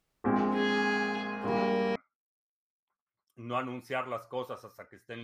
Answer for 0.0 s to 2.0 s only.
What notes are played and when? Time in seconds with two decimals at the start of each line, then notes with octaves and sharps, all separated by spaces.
0.24 A#1 A#2 G#3 C4
0.54 G#4
1.44 A#1 A#2 G3 A#3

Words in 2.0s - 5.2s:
ah, no anunciar las cosas hasta que estén